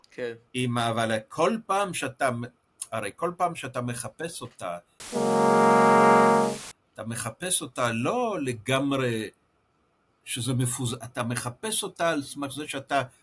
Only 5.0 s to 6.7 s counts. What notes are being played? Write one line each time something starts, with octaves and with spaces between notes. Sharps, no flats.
C#3 F#3 G#3 A#3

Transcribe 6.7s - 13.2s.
אתה מחפש אותה לא לגמרי שזה מפוז... אתה מחפש אותה על סמך זה שאתה